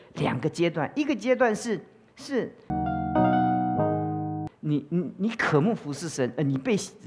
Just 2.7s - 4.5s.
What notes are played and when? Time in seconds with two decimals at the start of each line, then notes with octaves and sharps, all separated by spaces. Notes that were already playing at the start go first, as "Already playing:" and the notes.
Already playing: D#2 C#3 F#3 A#3 D#4 F#5
2.86 F5
3.15 B2 F#3 B3 D#4 F#5
3.25 F5
3.33 F#5
3.76 G#2 D#3 G#3 D#4